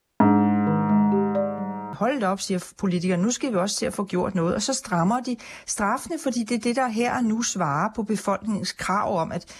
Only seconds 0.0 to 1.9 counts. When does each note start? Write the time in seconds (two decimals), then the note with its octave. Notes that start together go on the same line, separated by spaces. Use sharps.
0.20 G#2 D4
0.43 G#4
0.67 D#3
0.89 G#3
1.12 G4
1.35 D5
1.58 G3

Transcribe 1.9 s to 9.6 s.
Hold op, siger politikere, nu skal vi også til at få gjort noget. Og så strammer de straffene, fordi det er det, der her og nu svarer på befolkningens krav om, at